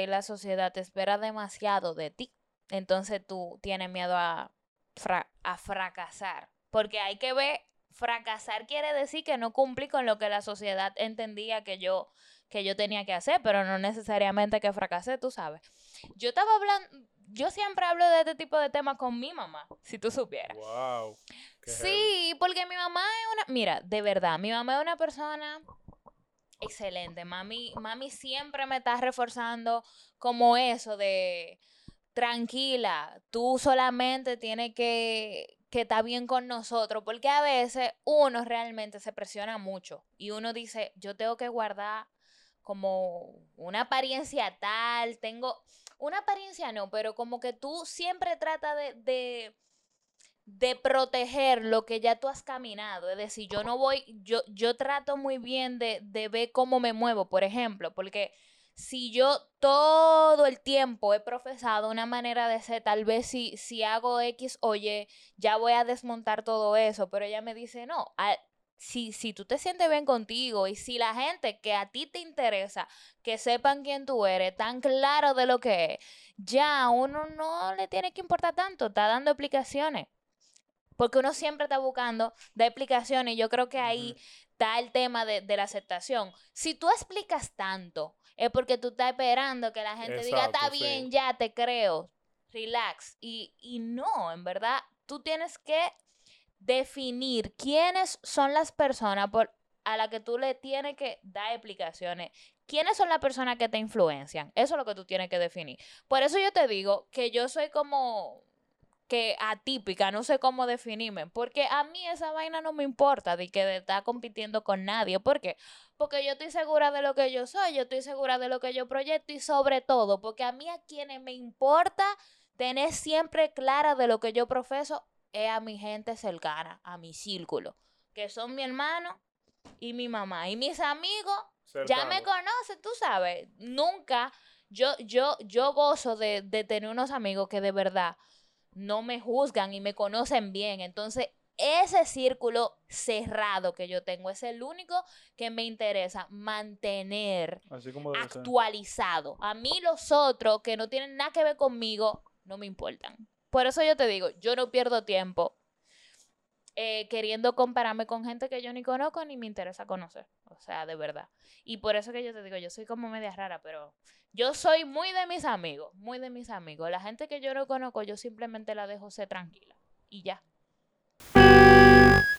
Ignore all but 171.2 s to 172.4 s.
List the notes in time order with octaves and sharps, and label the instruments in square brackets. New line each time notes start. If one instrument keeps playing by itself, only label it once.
[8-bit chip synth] G1 [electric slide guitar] B3 F#4 [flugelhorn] G4 [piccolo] G#6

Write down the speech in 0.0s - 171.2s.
y la sociedad te espera demasiado de ti. Entonces tú tienes miedo a, fra- a fracasar. Porque hay que ver, fracasar quiere decir que no cumplí con lo que la sociedad entendía que yo, que yo tenía que hacer, pero no necesariamente que fracasé, tú sabes. Yo estaba hablando, yo siempre hablo de este tipo de temas con mi mamá, si tú supieras. Wow. heavy. Sí, porque mi mamá es una, mira, de verdad, mi mamá es una persona excelente. Mami, mami siempre me está reforzando como eso de tranquila, tú solamente tienes que que estar bien con nosotros, porque a veces uno realmente se presiona mucho y uno dice, yo tengo que guardar como una apariencia tal, tengo una apariencia no, pero como que tú siempre tratas de, de de proteger lo que ya tú has caminado. Es decir, yo no voy, yo, yo trato muy bien de, de ver cómo me muevo, por ejemplo, porque si yo todo el tiempo he profesado una manera de ser, tal vez si, si hago X o Y, ya voy a desmontar todo eso, pero ella me dice, no, si, si tú te sientes bien contigo y si la gente que a ti te interesa, que sepan quién tú eres, tan claro de lo que es, ya uno no le tiene que importar tanto, está dando explicaciones. Porque uno siempre está buscando de explicaciones y yo creo que ahí está el tema de, de la aceptación. Si tú explicas tanto, es porque tú estás esperando que la gente diga, está sí. bien, ya te creo, relax. Y, y no, en verdad, tú tienes que definir quiénes son las personas por, a las que tú le tienes que dar explicaciones. ¿Quiénes son las personas que te influencian? Eso es lo que tú tienes que definir. Por eso yo te digo que yo soy como que atípica, no sé cómo definirme, porque a mí esa vaina no me importa de que de estar compitiendo con nadie, ¿por qué? Porque yo estoy segura de lo que yo soy, yo estoy segura de lo que yo proyecto y sobre todo, porque a mí a quienes me importa tener siempre clara de lo que yo profeso es a mi gente cercana, a mi círculo, que son mi hermano y mi mamá y mis amigos ya me conoces, tú sabes. Nunca, yo, yo, yo gozo de, de tener unos amigos que de verdad no me juzgan y me conocen bien. Entonces, ese círculo cerrado que yo tengo es el único que me interesa mantener Así como ser. actualizado. A mí los otros que no tienen nada que ver conmigo no me importan. Por eso yo te digo, yo no pierdo tiempo eh, queriendo compararme con gente que yo ni conozco ni me interesa conocer. O sea, de verdad. Y por eso que yo te digo, yo soy como media rara, pero yo soy muy de mis amigos, muy de mis amigos. La gente que yo no conozco, yo simplemente la dejo ser tranquila. Y ya.